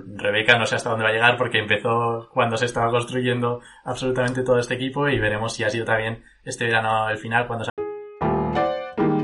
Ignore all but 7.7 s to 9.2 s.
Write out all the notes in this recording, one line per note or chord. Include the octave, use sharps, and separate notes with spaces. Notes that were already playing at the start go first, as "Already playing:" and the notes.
G#4
D#1 G3 A3 F4
C5 D5 F#5
D#3 G3 G#3 A#3